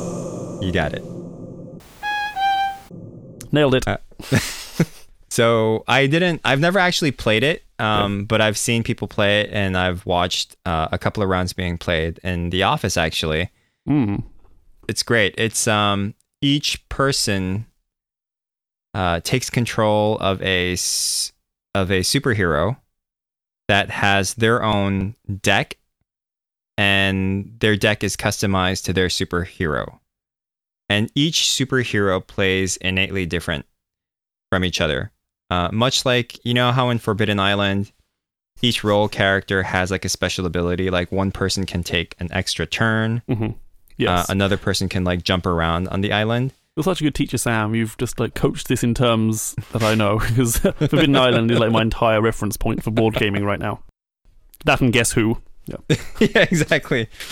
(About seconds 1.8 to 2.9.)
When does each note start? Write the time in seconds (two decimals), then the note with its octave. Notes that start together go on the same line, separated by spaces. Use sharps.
2.03 G#5
2.36 G5